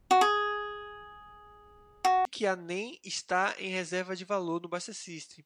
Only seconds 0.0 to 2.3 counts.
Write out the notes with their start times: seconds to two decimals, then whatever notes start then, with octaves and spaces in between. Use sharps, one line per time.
0.11 F#4
0.21 G#4
2.05 F#4